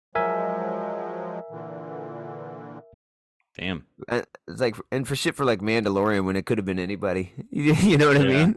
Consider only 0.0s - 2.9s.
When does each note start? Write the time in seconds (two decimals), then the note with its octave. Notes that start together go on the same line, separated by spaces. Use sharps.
0.15 F3 F#3 G#3 A#4 E5 G#5
1.51 A#2 D3 E3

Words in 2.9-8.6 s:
Damn. Uh, It's like, and for shit for like Mandalorian when it could have been anybody. You, you know what I mean?